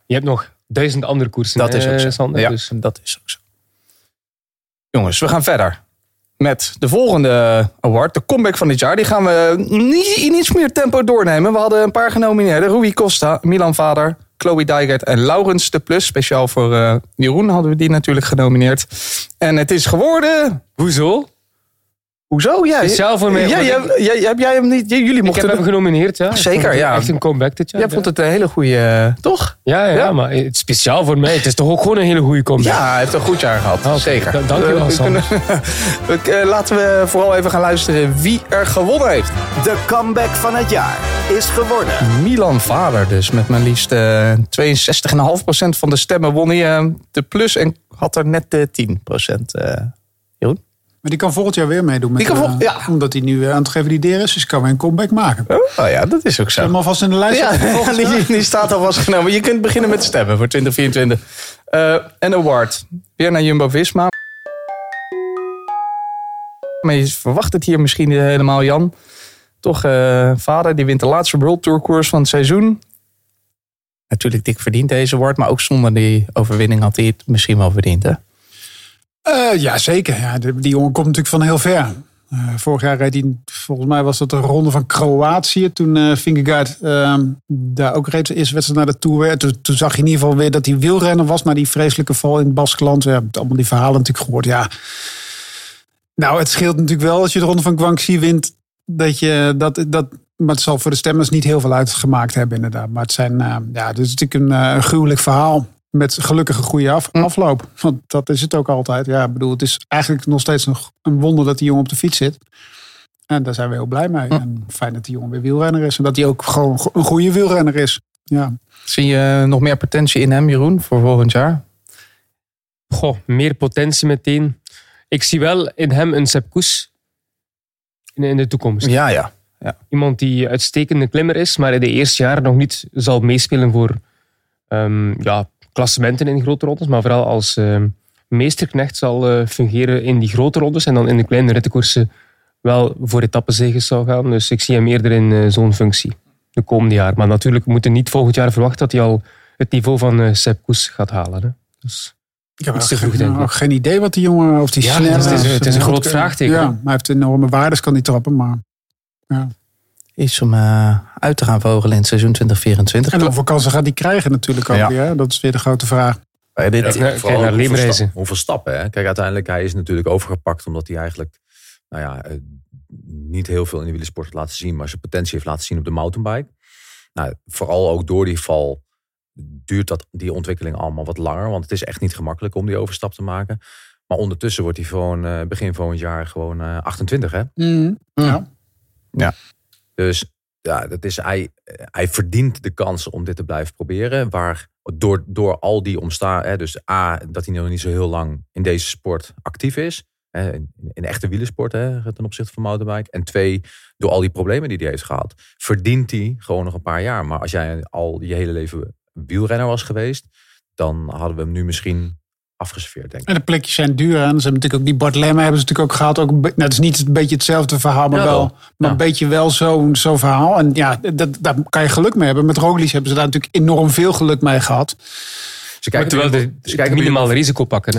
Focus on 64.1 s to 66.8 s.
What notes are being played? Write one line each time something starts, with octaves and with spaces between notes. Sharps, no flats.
A6
D5
G5
A#6
F#4
D#6
G#5
C#5